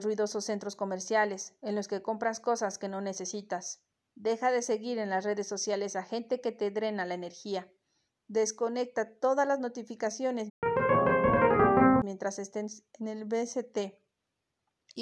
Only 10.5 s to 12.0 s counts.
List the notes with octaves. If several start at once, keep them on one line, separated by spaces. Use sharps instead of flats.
A#4
C5
C3 F3 G#3 C4 C#5
C5
D#3 A#3 C#5
C5
A#4
G#4
C3 G3 A#3 G4
C4